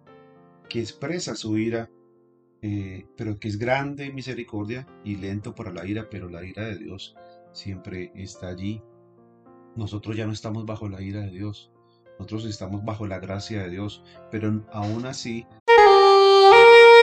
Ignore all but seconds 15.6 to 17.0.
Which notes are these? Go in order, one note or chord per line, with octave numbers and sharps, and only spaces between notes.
A#4
G#4
G4
A#4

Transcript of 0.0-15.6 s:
que expresa su ira, eh, pero que es grande en misericordia y lento para la ira, pero la ira de Dios siempre está allí. Nosotros ya no estamos bajo la ira de Dios, nosotros estamos bajo la gracia de Dios, pero aún así